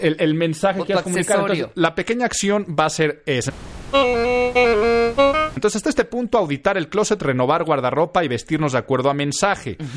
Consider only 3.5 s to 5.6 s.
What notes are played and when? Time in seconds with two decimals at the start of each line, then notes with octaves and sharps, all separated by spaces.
3.94 C#4
4.03 B3
4.14 A#3
4.25 B3
4.55 B3
4.65 A#3
4.74 G#3
4.82 A#3
5.18 C#4
5.33 D#4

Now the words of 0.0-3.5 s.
el, el mensaje O que accesorio. Entonces, la pequeña acción va a ser esa.